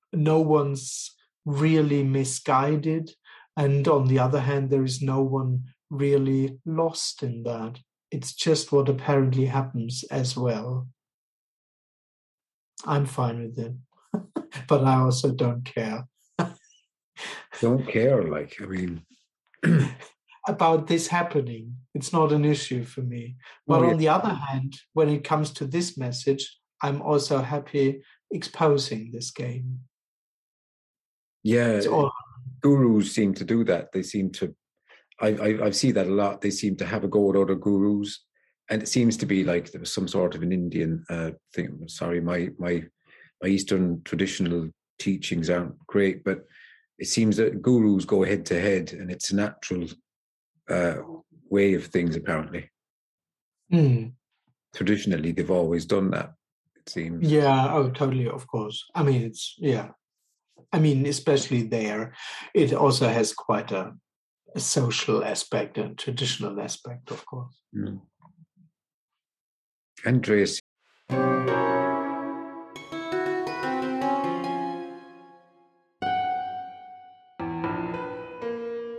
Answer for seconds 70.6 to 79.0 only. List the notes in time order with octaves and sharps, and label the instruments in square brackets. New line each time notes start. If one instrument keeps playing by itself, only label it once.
[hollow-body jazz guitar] B1 C3 C#5 [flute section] G4 C5
[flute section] C#4 E4 [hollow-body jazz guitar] F#4 A#4 C#5
[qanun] C#6
E4
F#4
F#4
B4
C4
C4
C#4
F3
G#5
[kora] F#5 G5
[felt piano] E2
A#1
B4
A#3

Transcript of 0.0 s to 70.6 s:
no one's really misguided. And on the other hand, there is no one really lost in that it's just what apparently happens as well. I'm fine with it, but I also don't care. don't care, like, I mean, about this happening. It's not an issue for me. Oh, but oh, yeah. on the other hand, when it comes to this message, I'm also happy exposing this game. Yeah, all- gurus seem to do that. They seem to I, I, I see that a lot. They seem to have a go at other gurus, and it seems to be like there was some sort of an Indian uh, thing. Sorry, my my my Eastern traditional teachings aren't great, but it seems that gurus go head to head, and it's a natural uh, way of things. Apparently, mm. traditionally they've always done that. It seems. Yeah. Oh, totally. Of course. I mean, it's yeah. I mean, especially there, it also has quite a a social aspect and traditional aspect, of course. Mm. Andreas,